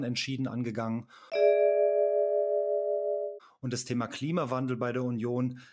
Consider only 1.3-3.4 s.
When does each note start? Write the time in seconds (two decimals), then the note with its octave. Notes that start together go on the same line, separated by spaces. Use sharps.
1.32 G#4 D5 E5